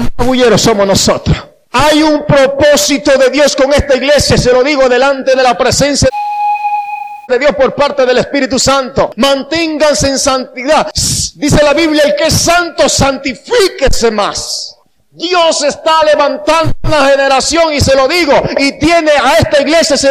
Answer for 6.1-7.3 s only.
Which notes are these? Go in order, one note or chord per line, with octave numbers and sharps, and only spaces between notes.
G#5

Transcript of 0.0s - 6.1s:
bulleros somos nosotros. Hay un propósito de Dios con esta iglesia, se lo digo delante de la presencia